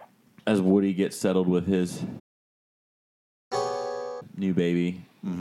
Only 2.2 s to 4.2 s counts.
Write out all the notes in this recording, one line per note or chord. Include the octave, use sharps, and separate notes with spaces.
B3 G4 G#4 C#5